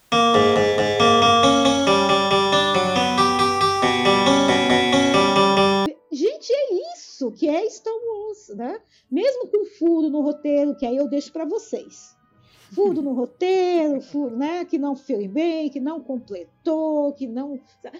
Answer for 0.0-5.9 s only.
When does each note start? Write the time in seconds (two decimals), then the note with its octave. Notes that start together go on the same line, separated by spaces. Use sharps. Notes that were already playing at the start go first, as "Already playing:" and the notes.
0.12 A#3
0.34 G#2
0.56 G#2
0.78 G#2
1.00 A#3
1.22 A#3
1.43 C#4
1.65 C#4
1.87 G3
2.09 G3
2.31 G3
2.53 D4
2.75 F#3
2.96 B3
3.18 G4
3.39 G4
3.61 G4
3.83 B2
4.05 G3
4.26 C#4
4.48 B2
4.70 B2
4.93 C#4
5.14 G3
5.36 G3
5.57 G3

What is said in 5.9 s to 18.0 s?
Gente, é isso que é Star Wars, né? Mesmo com furo no roteiro, que aí eu deixo para vocês. Furo no roteiro, furo, né? Que não foi bem, que não completou, que não.